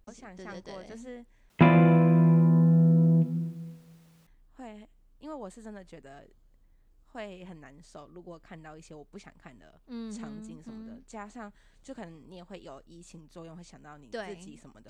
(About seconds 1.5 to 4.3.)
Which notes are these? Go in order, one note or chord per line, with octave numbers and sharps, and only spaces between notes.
E3 B3 E4 F4 C5 D5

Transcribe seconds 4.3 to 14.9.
会，因为我是真的觉得会很难受，如果看到一些我不想看的嗯场景什么的，嗯加上就可能你也会有移情作用，会想到你自己什么的。